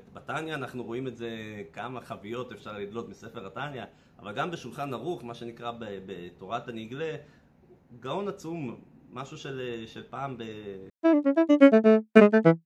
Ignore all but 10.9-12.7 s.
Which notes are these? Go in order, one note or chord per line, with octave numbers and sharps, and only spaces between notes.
E4
D4
C#4
E4
D4
C#4
A3
A3
A3
G#3
A3
E3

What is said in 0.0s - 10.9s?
בתניא אנחנו רואים את זה, כמה חביות אפשר לדלות מספר התניא, אבל גם בשולחן ערוך, מה שנקרא בתורת הנגלה, גאון עצום, משהו של, של פעם ב,